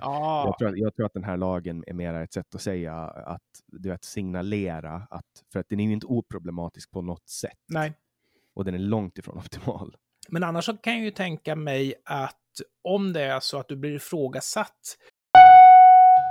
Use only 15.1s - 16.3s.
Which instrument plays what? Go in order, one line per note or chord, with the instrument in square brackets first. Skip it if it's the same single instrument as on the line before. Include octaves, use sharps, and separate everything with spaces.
[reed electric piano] F#5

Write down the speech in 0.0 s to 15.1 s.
Ja, Jag, tror, att- jag tror att den här lagen är mer ett sätt att säga att, du vet, signalera att, för att den är ju inte oproblematisk på något sätt nej. och den är långt ifrån optimal. Men annars så kan jag ju tänka mig att om det är så att du blir ifrågasatt